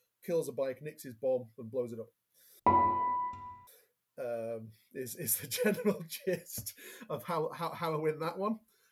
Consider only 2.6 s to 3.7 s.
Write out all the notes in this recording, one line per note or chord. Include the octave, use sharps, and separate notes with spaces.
B5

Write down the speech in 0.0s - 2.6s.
kills a bike, nicks his bomb, and blows it up.